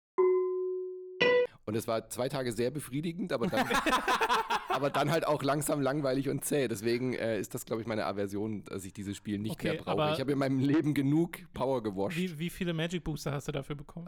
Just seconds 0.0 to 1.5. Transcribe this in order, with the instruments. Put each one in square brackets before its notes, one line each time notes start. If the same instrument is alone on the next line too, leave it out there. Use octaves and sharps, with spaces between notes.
[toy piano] F#4
[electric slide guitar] B4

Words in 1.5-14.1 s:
Und es war zwei Tage sehr befriedigend, aber dann, aber dann halt auch langsam langweilig und zäh. Deswegen äh, ist das, glaube ich, meine Aversion, dass ich dieses Spiel nicht Okay, mehr brauche. Ich habe in meinem Leben genug Power gewascht. Wie, wie viele Magic Booster hast du dafür bekommen?